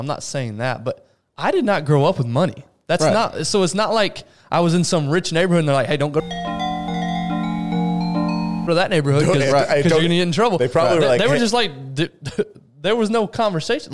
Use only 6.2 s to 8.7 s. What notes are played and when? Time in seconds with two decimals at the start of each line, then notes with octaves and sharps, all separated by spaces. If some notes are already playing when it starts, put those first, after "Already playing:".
Already playing: F3 G5
6.31 F5
6.45 A3 D4
6.60 F#5
6.87 F3 G5
6.94 F#5
7.02 F5
7.08 F#5
7.15 G5
7.30 A3 D4
7.43 G#5
7.72 F3 G#5
8.01 A5
8.15 A3 D4
8.29 A#5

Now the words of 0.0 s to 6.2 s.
I'm not saying that, but I did not grow up with money. That's Right. not so. It's not like I was in some rich neighborhood and they're like, "Hey, don't go